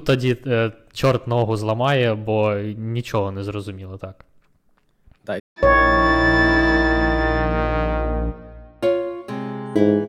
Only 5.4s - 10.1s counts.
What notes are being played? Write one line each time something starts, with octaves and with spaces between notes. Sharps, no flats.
A#1 D#3 E4 C#5 A6
F4 C#5
C3 G#3
G#2 E3 D#4 E4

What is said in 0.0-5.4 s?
тоді е, чорт ногу зламає, бо нічого не зрозуміло, так. Так,